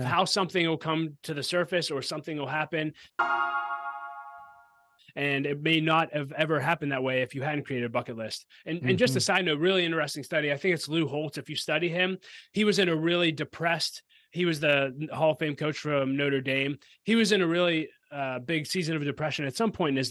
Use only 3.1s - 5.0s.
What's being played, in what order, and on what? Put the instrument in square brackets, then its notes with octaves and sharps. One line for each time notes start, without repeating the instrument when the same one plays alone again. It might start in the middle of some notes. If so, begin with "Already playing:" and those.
[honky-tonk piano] F5 G#5 A#5 C#6 D#6 F6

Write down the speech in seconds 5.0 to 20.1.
And it may not have ever happened that way if you hadn't created a bucket list. And, mm-hmm. and just a mm-hmm. side note, really interesting study. I think it's Lou Holtz. If you study him, he was in a really depressed he was the Hall of Fame coach from Notre Dame. He was in a really uh, big season of depression at some point in his